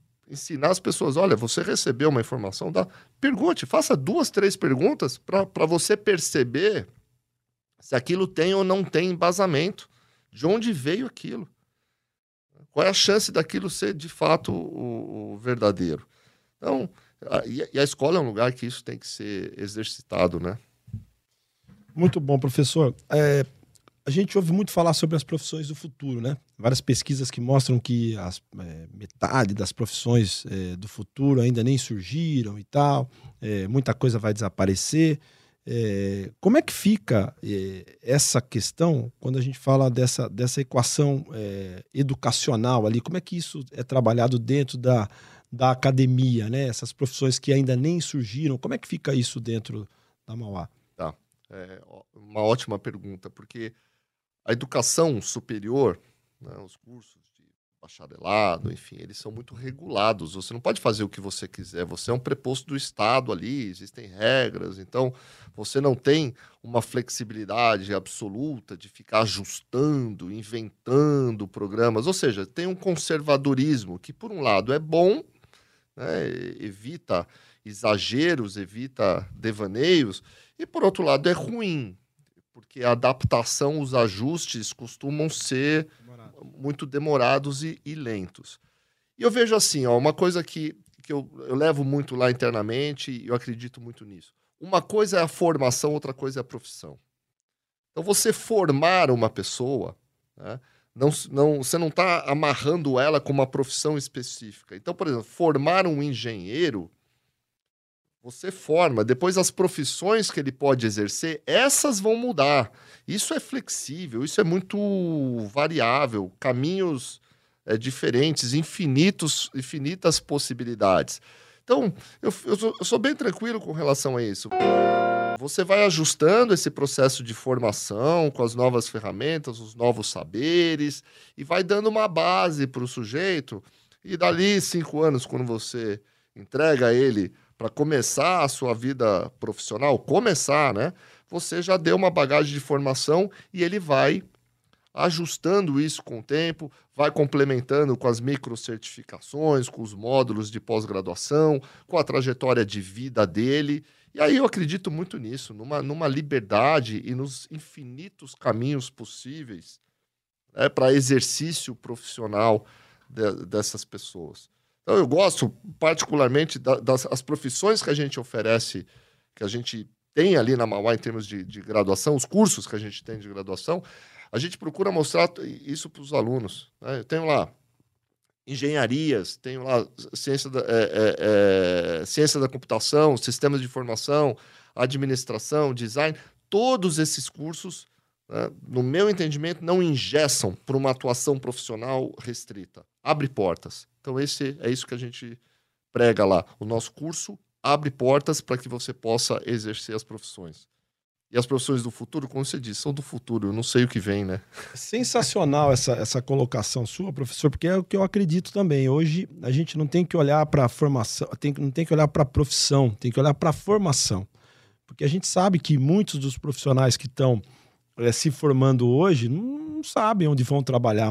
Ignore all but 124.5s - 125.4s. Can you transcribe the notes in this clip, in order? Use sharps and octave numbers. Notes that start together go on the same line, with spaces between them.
F#4
A#2 G3 C4 F4